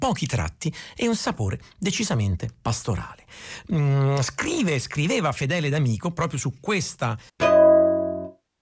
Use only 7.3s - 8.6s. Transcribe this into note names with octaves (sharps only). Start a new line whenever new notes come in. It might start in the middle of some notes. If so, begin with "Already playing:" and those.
F#2 E4 D#5